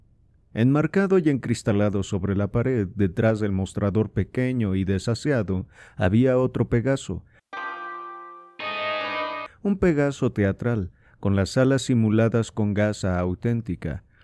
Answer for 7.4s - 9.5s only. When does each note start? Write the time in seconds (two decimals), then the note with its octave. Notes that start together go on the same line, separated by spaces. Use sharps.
7.53 F3 G4
8.60 A3 D#4 G#4 D#5
9.01 E3 D4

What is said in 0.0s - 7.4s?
Enmarcado y encristalado sobre la pared, detrás del mostrador pequeño y desaseado, había otro Pegaso,